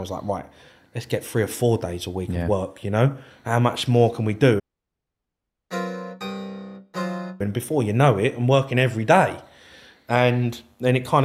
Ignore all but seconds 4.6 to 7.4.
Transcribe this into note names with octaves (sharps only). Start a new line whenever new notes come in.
F#3 C4 F4 A#4 B4
C2 G2 G5 D#6
E3 F#3 D#4 F4 C5